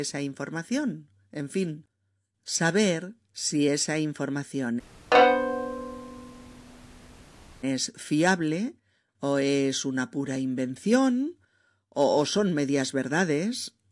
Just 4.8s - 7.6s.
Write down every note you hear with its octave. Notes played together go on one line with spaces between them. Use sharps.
B3 D4 C5 F#5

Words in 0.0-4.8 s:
esa información, en fin, saber si esa información